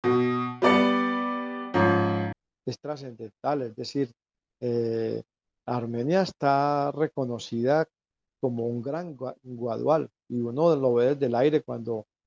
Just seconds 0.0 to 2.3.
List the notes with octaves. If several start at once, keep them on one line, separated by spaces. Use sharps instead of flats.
B2
G3 B3 D5 A6 C#7
G#2 F3 C#4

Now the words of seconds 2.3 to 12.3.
es trascendental, es decir, eh, Armenia está reconocida como un gran guadual y uno lo ve desde el aire cuando,